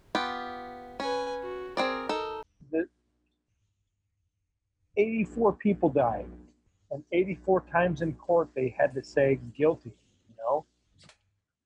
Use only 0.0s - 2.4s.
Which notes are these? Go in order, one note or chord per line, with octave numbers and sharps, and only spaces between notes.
B3 F4 G4
C#4 B4 G#5
F#4
C4 G#4 A#4 D5
D#4 A4